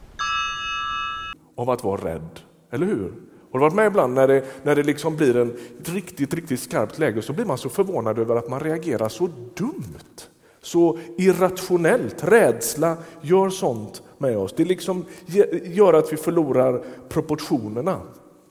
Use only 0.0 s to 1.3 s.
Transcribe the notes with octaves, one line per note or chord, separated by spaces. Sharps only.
D6 E6 G#6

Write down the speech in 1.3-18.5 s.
av att vara rädd, eller hur? Har du varit med ibland när det, när det liksom blir en riktigt, riktigt skarpt läge så blir man så förvånad över att man reagerar så dumt, så irrationellt. Rädsla gör sånt med oss. Det liksom gör att vi förlorar proportionerna.